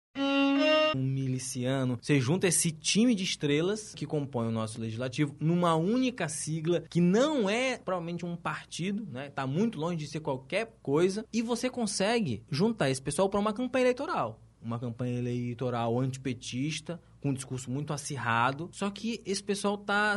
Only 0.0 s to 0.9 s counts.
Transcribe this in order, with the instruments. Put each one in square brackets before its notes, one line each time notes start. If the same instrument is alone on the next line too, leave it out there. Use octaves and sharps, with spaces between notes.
[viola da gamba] C#4
D#4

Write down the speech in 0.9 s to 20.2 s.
um miliciano. Você junta esse time de estrelas que compõe o nosso legislativo numa única sigla que não é provavelmente um partido, né? Tá muito longe de ser qualquer coisa e você consegue juntar esse pessoal para uma campanha eleitoral. Uma campanha eleitoral antipetista, com um discurso muito acirrado. Só que esse pessoal tá